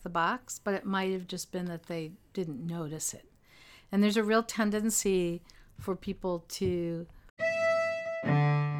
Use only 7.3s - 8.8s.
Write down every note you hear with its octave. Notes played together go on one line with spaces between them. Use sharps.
E5
D3